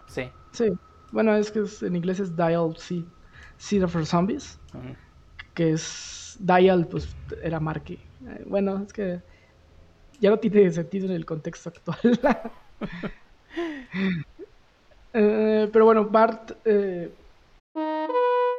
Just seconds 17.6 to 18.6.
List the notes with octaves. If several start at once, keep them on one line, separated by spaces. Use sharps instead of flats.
D#4
B4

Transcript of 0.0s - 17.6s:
Sí. Sí, bueno, es que es- en inglés es Dial C, C for Zombies, que es Dial, pues era Marky. Eh, bueno, es que ya no tiene sentido en el contexto actual. Eh, pero bueno, Bart eh,